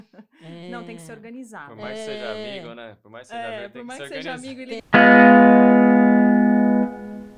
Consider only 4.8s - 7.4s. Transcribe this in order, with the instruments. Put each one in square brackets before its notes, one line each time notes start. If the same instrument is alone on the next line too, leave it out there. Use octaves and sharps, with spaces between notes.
[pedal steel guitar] G#3 B3 F4 D#5 F#5